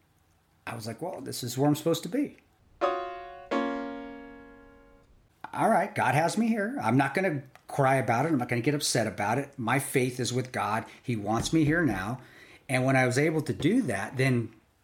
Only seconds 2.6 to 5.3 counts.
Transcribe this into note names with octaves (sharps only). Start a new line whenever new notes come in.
F4 F#4 C#5 D#6
A#3 C#4 F4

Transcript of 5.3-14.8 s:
All right, God has me here. I'm not going to cry about it. I'm not going to get upset about it. My faith is with God. He wants me here now. And when I was able to do that, then